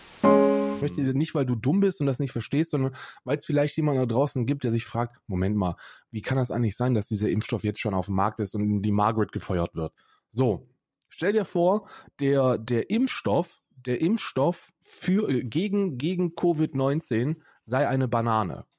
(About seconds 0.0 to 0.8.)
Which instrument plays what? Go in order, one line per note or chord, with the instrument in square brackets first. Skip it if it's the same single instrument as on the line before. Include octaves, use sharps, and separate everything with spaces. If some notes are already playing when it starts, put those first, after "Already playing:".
[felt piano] G#3 C#4 C6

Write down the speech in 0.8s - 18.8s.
möchte dir nicht, weil du dumm bist und das nicht verstehst, sondern weil es vielleicht jemand da draußen gibt, der sich fragt, Moment mal, wie kann das eigentlich sein, dass dieser Impfstoff jetzt schon auf dem Markt ist und die Margaret gefeuert wird? So, stell dir vor, der, der Impfstoff, der Impfstoff für, äh, gegen, gegen Covid-19 sei eine Banane.